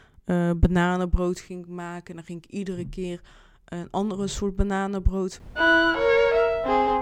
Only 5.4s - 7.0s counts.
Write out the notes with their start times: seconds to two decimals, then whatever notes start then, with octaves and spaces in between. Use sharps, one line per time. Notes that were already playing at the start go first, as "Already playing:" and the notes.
5.57 E4 F#6
5.97 A#4 C#5
6.34 E5
6.64 C4 G#4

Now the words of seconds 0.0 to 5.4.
Uh, bananenbrood ging maken. En dan ging ik iedere keer een andere soort bananenbrood